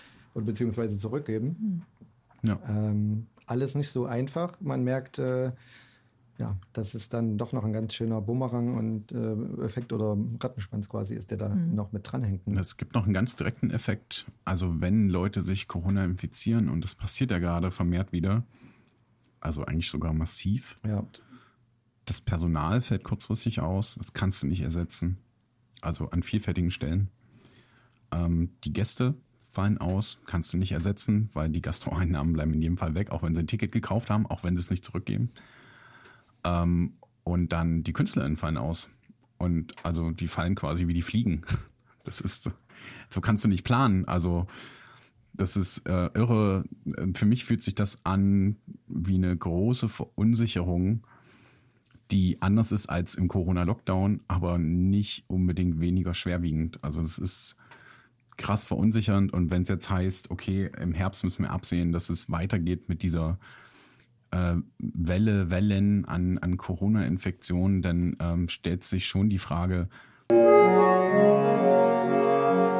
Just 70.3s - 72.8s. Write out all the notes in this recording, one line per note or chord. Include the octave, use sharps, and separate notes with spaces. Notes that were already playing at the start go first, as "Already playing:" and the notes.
Already playing: A#2
G#4
F#3
F#4
C#3 G#3
A#3
F#3
A#3
C#3 A#3
F#3